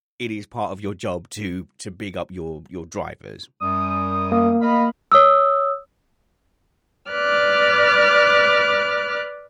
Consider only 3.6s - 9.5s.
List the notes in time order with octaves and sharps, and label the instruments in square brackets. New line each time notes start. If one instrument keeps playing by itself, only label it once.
[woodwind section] F#2 G3 D#6
[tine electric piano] A#3
[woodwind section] D#5 F5 B5
[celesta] C#5 D#6 E6
[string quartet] B4 D5 D6 F6 F#6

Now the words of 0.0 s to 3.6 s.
it is part of your job to to big up your your drivers.